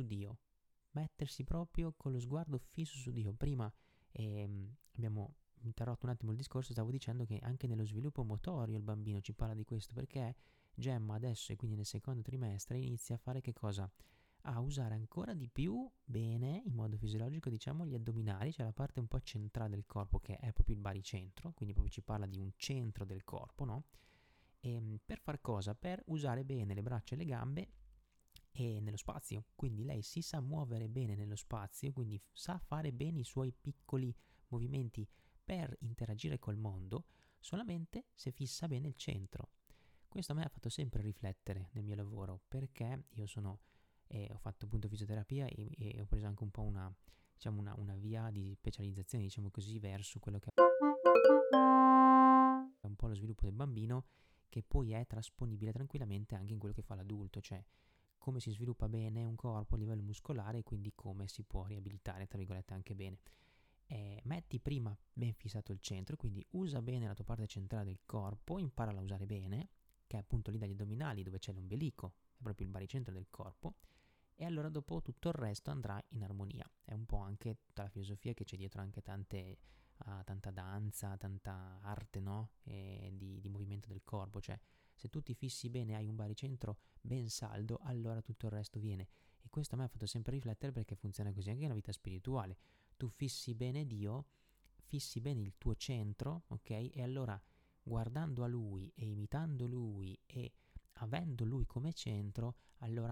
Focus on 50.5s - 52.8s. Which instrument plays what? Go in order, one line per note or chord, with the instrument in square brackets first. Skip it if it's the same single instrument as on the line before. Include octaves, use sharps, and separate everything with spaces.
[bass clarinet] F4 [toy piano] C5
[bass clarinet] D4
[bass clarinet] F4 [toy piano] C5
[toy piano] A#4
C5
[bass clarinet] D4
[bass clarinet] C4 [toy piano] D5